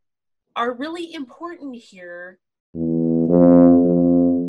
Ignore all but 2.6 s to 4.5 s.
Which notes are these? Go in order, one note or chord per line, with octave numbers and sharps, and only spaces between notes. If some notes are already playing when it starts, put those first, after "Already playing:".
E2
F2
F2